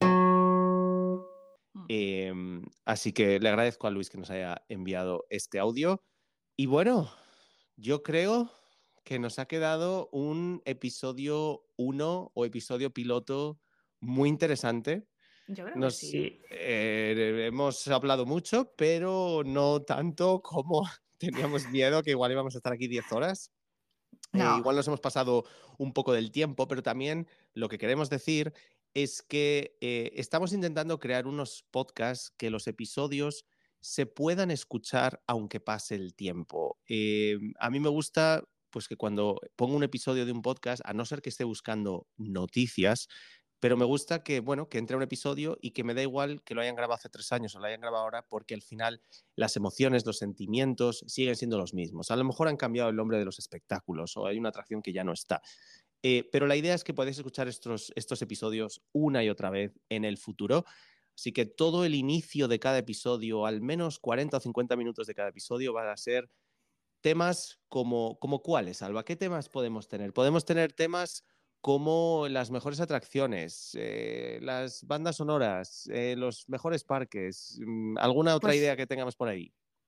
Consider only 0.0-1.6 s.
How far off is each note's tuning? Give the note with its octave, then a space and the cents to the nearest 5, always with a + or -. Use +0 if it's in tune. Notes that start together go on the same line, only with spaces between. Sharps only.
F#3 -15